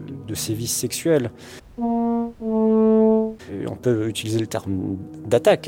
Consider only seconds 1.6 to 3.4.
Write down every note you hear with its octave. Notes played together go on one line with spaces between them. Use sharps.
A#3
A3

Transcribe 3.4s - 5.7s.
on peut utiliser le terme d'attaque.